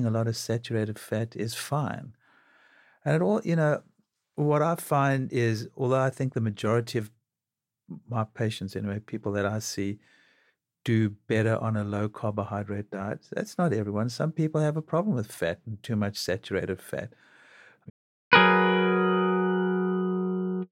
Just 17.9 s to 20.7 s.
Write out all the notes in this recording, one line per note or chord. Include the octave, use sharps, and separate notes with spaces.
F#3 G#4 A#4 B4